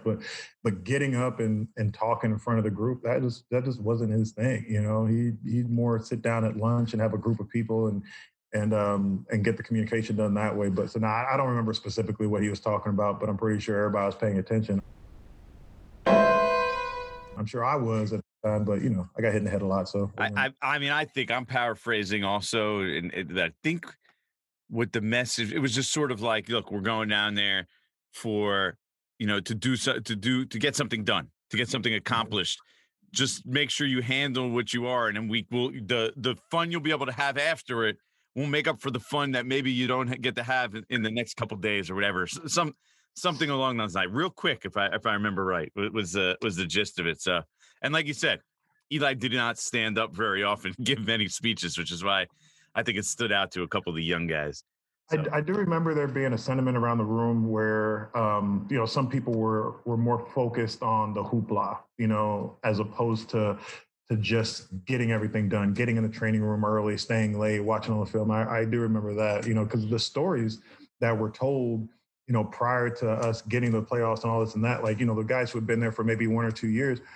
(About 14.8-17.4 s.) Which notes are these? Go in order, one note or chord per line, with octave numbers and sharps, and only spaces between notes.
F#2 G#3 C4 B4 C5 E5